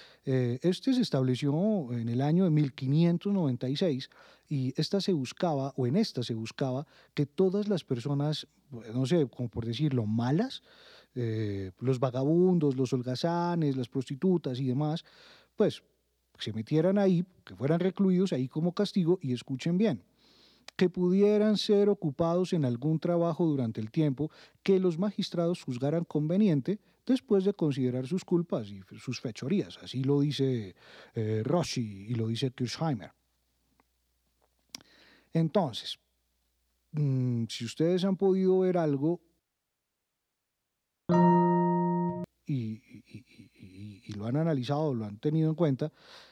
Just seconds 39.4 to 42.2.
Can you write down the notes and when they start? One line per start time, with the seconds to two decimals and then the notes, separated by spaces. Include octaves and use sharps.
41.09 F3 D#5 A#5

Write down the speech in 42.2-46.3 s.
y, lo han analizado, lo han tenido en cuenta,